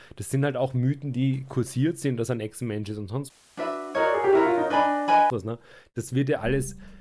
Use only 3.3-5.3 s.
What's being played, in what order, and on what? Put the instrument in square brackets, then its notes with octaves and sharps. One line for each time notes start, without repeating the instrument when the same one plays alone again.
[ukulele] D4 F#4 B4 E5
[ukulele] F#4 A#4 C#5 [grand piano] D#5
[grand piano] D5
G#4
G4
[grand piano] E4 [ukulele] F#4 A#4 C#5
[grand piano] F4
D#4
[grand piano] D4 [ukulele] B4 D#5 G#5 B5
[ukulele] B4 D#5 G#5 B5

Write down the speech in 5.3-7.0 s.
was. Ne? Das wird ja alles